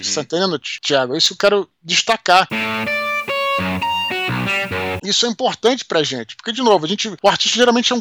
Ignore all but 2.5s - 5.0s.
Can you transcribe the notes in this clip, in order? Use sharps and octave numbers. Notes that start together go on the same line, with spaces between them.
A2
D5
C#5
F#2
A#5
F#4
B1
G3
F#2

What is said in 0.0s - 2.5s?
Você tá entendendo, Tiago? Isso eu quero destacar.